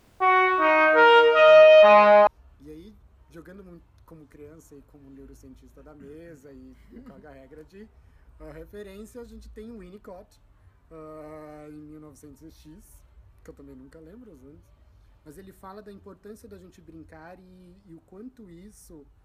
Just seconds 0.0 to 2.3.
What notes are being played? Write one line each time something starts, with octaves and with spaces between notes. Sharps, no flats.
F#4
D#4
A#4
D#5
G#3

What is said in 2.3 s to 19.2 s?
E aí, jogando como criança e como neurocientista da mesa e com a regra de ah, referência, a gente tem o Winnicott ah, em 1900X, que eu também nunca lembro os anos. Mas ele fala da importância da gente brincar e, e o quanto isso